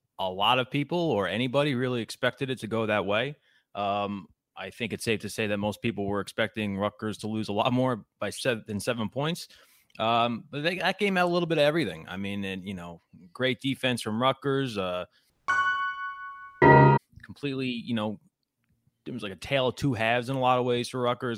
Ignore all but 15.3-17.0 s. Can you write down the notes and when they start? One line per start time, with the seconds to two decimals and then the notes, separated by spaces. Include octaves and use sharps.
15.48 C#6 F#6
16.62 C#3 G#3 F4 G4 A#4 D#5